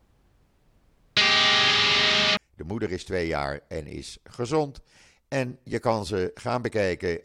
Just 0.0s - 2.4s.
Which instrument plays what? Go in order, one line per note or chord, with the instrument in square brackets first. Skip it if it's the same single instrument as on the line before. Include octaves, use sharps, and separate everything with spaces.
[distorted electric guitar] G#3 G4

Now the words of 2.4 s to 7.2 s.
De moeder is twee jaar en is gezond. En je kan ze gaan bekijken